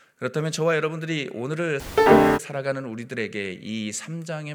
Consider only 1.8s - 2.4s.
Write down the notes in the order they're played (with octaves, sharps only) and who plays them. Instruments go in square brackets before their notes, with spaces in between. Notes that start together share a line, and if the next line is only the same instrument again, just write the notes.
[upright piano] A4
F2 D3 A3 G4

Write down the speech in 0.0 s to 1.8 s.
그렇다면 저와 여러분들이 오늘을